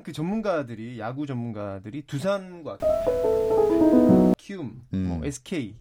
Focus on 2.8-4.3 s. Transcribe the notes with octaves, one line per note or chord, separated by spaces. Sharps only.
D#5
E5
B4
A4
A4
G#4
E4
D#4
B3
F#3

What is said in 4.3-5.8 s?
키움, 음. 뭐, SK,